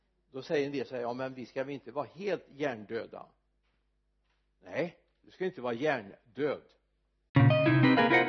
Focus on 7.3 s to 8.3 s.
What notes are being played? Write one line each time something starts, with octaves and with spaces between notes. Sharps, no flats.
A#2 C#3
D#5
C3 D#4 E4
C4 D#4 G4 B4
A#3 G#4 A#4 B4 F5
E4 F4 A#4 C5 D#5 F#5